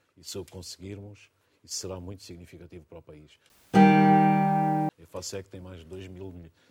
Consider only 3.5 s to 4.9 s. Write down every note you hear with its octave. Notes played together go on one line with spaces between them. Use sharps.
D#3 G3 D#4 G4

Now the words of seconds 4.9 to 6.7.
A FASEC tem mais de 2 mil,